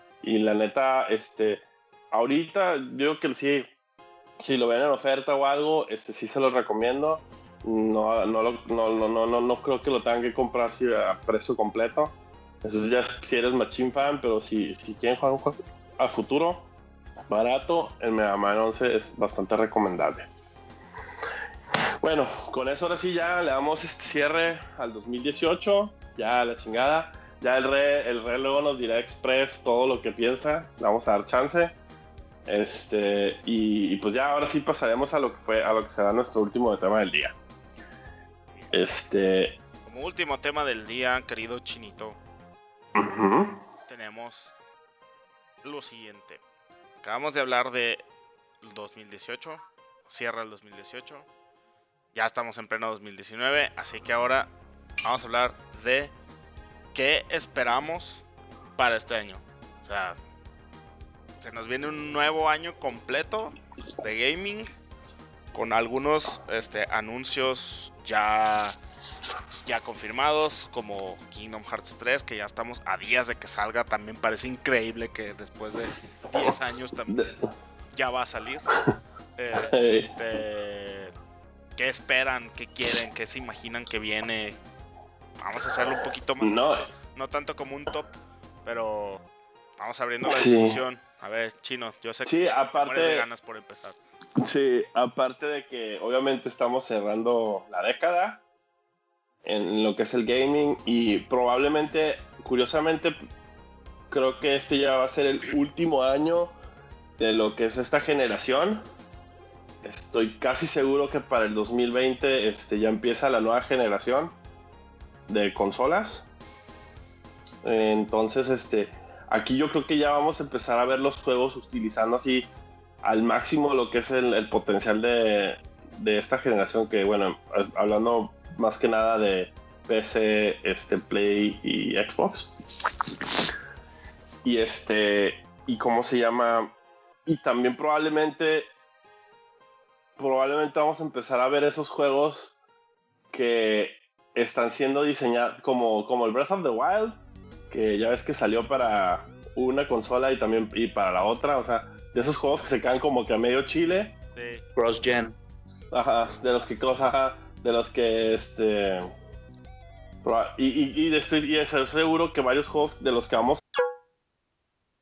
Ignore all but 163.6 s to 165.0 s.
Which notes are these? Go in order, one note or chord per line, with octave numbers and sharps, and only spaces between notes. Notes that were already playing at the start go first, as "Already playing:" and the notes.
B4 G#5 C#6 F6 G#6